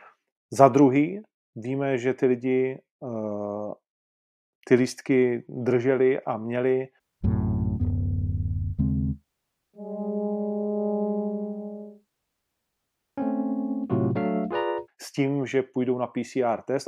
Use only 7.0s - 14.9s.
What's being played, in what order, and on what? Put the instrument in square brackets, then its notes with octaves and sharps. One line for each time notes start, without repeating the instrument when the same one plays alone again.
[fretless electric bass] A#1 F#2 A2 C3
D1 G1 F#2 B3
D#2 C#3 G#3 C4
[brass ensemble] G3 G#3
[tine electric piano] A3 C4 C#4
A2 C3 F#3 F4 F#4
F#3 A3 D4 E5 F5
F4 G#4 B4 D5 A#5